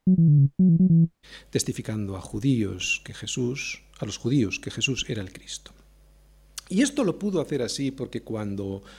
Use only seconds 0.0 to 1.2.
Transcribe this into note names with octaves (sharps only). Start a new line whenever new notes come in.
F#3
E3
D3
C#3
F#3
E3
F#3
E3